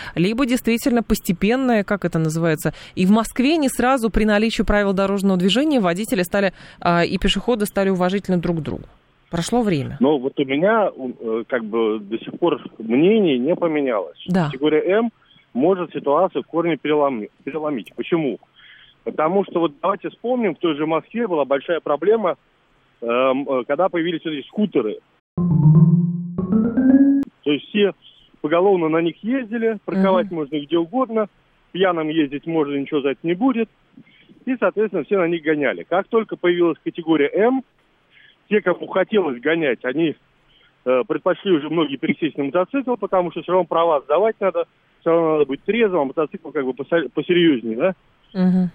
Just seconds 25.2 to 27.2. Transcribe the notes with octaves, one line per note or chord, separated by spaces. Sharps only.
F3
D3
D#3
F3
F#3
A3
A#3
C4
C#4